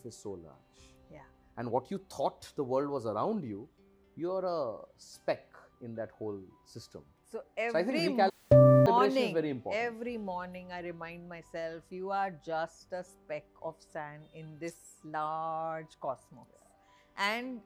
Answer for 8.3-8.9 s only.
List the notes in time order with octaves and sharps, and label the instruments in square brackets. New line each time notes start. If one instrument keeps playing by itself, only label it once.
[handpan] C3 D5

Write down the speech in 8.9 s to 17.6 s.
morning, very important. every morning I remind myself, you are just a speck of sand in this large cosmos. And